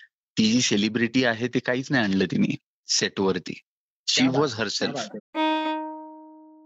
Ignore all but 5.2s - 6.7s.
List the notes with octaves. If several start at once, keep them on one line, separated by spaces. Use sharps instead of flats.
D#4